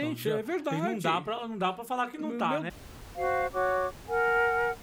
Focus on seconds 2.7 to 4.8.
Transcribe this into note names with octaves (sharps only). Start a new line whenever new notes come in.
F#4 C5 F5
F#4 C#5 D6
A#4 F#5 G#5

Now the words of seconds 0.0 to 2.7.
Gente, é verdade. Não dá pra, não dá pra falar que não tá, Meu né?